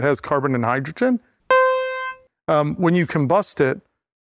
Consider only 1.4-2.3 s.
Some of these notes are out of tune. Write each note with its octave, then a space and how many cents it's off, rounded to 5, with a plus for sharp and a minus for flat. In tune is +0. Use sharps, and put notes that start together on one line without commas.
C5 -20